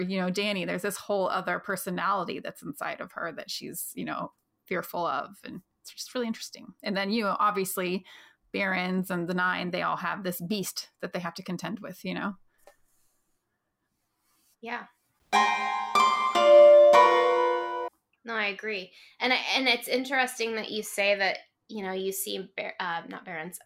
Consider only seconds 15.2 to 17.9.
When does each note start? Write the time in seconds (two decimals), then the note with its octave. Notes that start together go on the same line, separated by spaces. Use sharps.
15.33 G5 G#5 A#5 C6
15.95 C6 D6
16.35 F4 D5
16.93 F4 A#4 B4 C#6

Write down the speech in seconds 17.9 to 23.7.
No, I agree. And I, and it's interesting that you say that, you know, you see Bar- uh, not Barrons